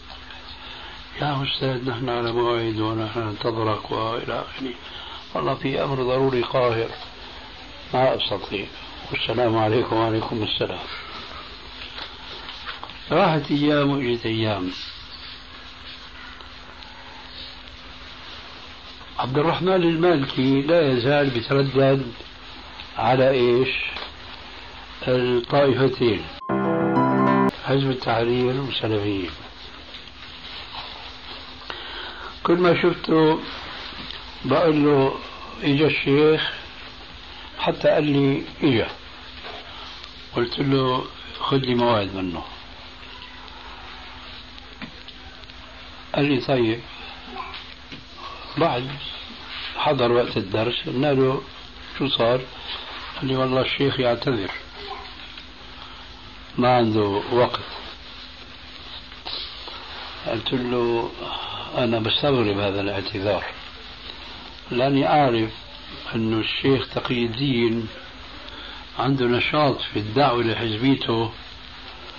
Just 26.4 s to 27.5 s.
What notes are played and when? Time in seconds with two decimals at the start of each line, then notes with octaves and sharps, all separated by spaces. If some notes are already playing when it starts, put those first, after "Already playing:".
Already playing: C6
26.49 C2
26.64 E3
26.80 C2
26.96 C3 B5
27.11 G3
27.18 C6
27.27 G3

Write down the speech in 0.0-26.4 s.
يا أستاذ نحن على موعد ونحن ننتظرك وإلى آخره. والله في أمر ضروري قاهر. ما أستطيع. والسلام عليكم وعليكم السلام. راحت أيام وإجت أيام. عبد الرحمن المالكي لا يزال بيتردد على إيش؟ الطائفتين